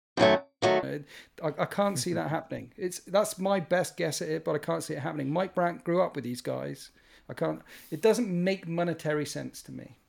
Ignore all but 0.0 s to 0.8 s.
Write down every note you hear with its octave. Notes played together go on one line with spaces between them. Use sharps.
F#2 D#3 F#3 A3
D#3 F#3 A3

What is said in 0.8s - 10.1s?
I, I can't see that happening. It's that's my best guess at it, but I can't see it happening. Mike Brandt grew up with these guys. I can't. It doesn't make monetary sense to me.